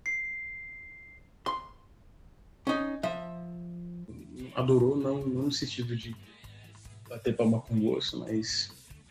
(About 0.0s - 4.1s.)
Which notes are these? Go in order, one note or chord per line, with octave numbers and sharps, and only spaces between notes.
C7
C6
C#4 D#4
F3 E5